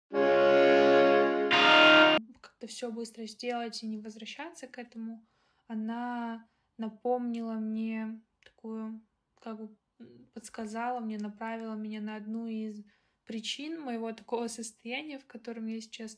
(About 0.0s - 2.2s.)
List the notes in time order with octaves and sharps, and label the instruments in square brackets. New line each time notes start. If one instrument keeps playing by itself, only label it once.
[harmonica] G#3 C#4 F4
[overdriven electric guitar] D#4 F4